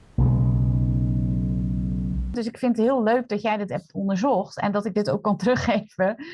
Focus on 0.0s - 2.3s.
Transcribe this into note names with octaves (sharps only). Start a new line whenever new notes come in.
B1 C#3 G#3